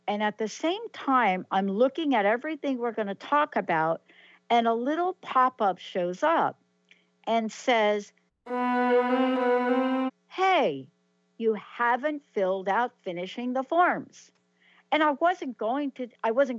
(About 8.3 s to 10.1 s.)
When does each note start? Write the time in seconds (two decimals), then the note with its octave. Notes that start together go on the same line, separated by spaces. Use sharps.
8.50 B3
9.09 C4
9.39 B3
9.69 C4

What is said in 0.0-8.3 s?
And at the same time, I'm looking at everything we're going to talk about, and a little pop up shows up and says,